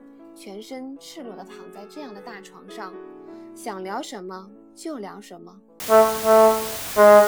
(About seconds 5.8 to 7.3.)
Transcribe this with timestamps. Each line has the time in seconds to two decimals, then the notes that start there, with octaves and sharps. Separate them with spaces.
5.90 A3
6.26 A3
6.97 G#3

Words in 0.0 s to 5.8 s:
全身赤裸地躺在这样的大床上，想聊什么就聊什么，